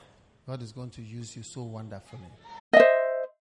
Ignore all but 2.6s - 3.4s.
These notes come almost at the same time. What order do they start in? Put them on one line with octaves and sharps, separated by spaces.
D#5 E5 C5